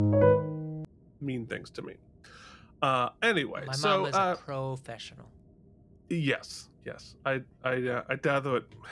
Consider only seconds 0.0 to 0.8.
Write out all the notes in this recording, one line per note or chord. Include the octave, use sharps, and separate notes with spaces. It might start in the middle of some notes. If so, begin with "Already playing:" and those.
Already playing: G#2
C#5
D#3 B4